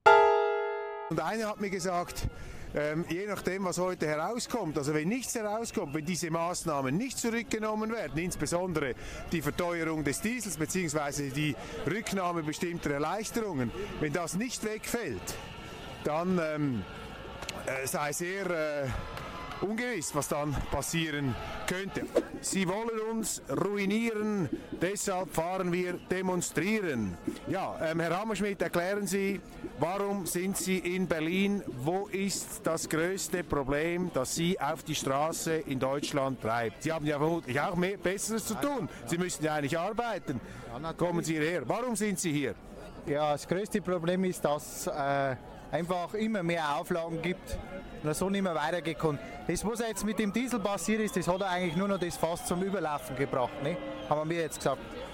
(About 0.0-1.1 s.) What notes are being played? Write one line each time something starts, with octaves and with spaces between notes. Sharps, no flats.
G#4 A#4 E5 A5 F6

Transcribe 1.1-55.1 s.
Und einer hat mir gesagt, ähm, je nachdem, was heute herauskommt, also wenn nichts herauskommt, wenn diese Maßnahmen nicht zurückgenommen werden, insbesondere die Verteuerung des Diesels bzw. die Rücknahme bestimmter Erleichterungen, wenn das nicht wegfällt, dann ähm, äh, sei sehr äh, ungewiss, was dann passieren könnte. Sie wollen uns ruinieren, deshalb fahren wir demonstrieren. Ja, ähm, Herr Hammerschmidt, erklären Sie, warum sind Sie in Berlin? Wo ist das größte Problem, das Sie auf die Straße in Deutschland treibt? Sie haben ja vermutlich auch mehr Besseres zu tun. Sie müssen ja eigentlich arbeiten. Kommen Sie hierher. Warum sind Sie hier? Ja, das größte Problem ist, dass äh, einfach immer mehr Auflagen gibt und so nicht mehr weitergekommen. Das, was jetzt mit dem Diesel passiert ist, das hat er eigentlich nur noch das Fass zum Überlaufen gebracht, ne? haben wir jetzt gesagt.